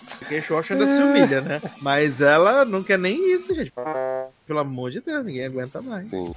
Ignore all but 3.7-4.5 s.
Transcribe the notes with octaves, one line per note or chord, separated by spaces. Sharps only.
B2
D#3
C3